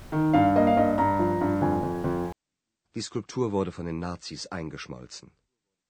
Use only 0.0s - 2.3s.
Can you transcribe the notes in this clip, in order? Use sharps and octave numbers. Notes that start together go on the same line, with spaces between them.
D#3
G2 F5
A#3 D#5
F5
G2 D#5
G2 A#5
F3
G2
F2 G#5
F2
F2